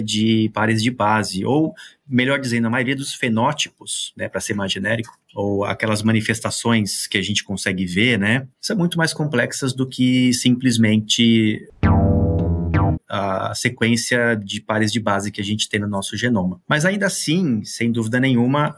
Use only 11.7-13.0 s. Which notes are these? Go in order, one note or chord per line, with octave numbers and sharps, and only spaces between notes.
G#1 E2 G2 G#3 A#3
F2
D2 G2 B2 D#3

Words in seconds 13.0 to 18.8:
a sequência de pares de base que a gente tem no nosso genoma. Mas ainda assim, sem dúvida nenhuma,